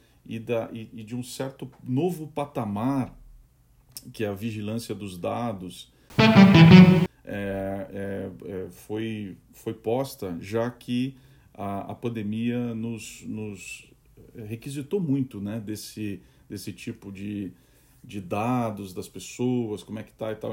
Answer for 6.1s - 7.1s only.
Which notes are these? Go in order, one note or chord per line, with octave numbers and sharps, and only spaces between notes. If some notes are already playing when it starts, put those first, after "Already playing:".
A3
G3
E3
F#3